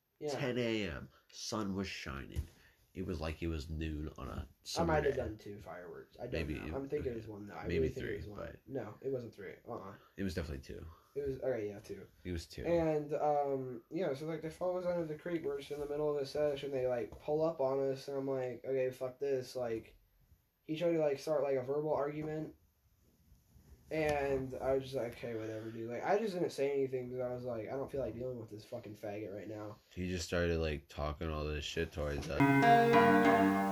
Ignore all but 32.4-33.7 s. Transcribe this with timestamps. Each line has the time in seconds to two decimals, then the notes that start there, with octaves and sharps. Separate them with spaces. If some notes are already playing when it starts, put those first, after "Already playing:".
Already playing: C#3
32.62 A#3
32.93 G2
33.25 G2